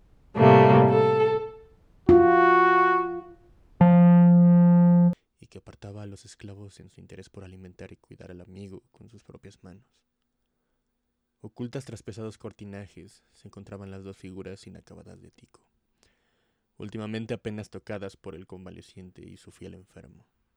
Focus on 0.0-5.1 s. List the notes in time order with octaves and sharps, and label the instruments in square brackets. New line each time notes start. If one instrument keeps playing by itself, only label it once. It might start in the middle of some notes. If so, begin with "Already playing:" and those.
[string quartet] A2 C3 G3 A3 A#3
A4
[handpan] F4 [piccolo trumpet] F#4
[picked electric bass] F3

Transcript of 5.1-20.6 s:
y que apartaba a los esclavos en su interés por alimentar y cuidar al amigo con sus propias manos. Ocultas tras pesados cortinajes se encontraban las dos figuras inacabadas de Tico, últimamente apenas tocadas por el convaleciente y su fiel enfermo,